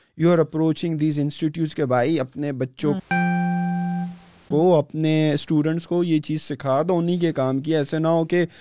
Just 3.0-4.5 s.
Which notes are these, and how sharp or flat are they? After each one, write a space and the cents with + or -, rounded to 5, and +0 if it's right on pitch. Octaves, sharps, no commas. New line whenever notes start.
F3 +10 G5 +0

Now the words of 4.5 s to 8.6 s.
کو اپنے اسٹوڈنٹس کو یہ چیز سکھا دو انہیں کے کام کی ایسے نہ ہو کہ